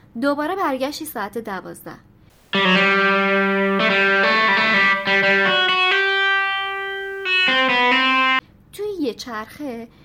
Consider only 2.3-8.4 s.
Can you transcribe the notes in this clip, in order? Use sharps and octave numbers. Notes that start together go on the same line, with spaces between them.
G3
F#3
G3
A3
G3
A3
G3
A3
G3
G3
G3
F#4
F#4
G4
F#4
C4
B3
C4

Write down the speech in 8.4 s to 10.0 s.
توی یه چرخه